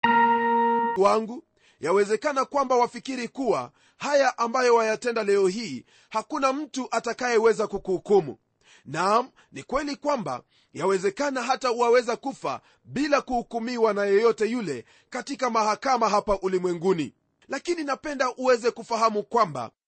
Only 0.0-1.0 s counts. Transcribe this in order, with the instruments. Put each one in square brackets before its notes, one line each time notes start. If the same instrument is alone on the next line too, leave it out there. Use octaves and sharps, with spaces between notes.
[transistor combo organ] A#3 [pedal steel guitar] A#5 F6